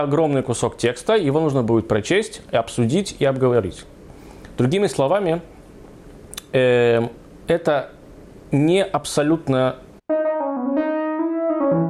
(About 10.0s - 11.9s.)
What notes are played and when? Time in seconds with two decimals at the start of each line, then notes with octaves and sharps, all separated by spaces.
10.09 D#4
10.25 D#4
10.40 C#4
10.56 B3
10.66 C#4
10.77 D#4
11.19 E4
11.50 D#4
11.60 C#4
11.71 E3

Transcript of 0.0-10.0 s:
огромный кусок текста, его нужно будет прочесть, обсудить и обговорить. Другими словами, э, это не абсолютно